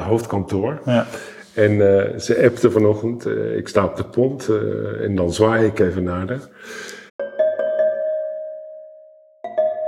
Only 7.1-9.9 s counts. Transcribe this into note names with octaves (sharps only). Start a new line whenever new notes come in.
C#5
D#5
C#5
D#5
F5
D#5